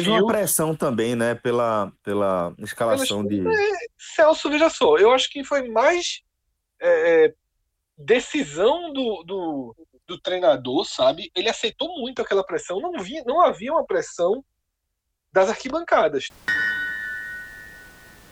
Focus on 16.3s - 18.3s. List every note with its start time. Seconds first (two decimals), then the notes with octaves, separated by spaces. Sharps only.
16.48 F#6 A6 A#6